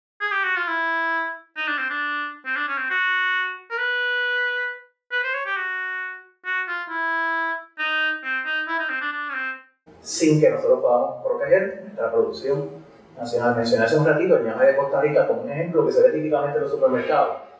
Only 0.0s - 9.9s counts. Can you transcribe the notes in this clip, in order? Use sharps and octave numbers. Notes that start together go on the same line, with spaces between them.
G#4
G4
F#4
F4
E4
D#4
D4
C4
D4
C4
D4
C#4
C4
F#4
A#4
B4
B4
C5
C#5
G4
F#4
F#4
F4
E4
D#4
C4
D#4
E4
D#4
C4
D4
D4
C#4
C4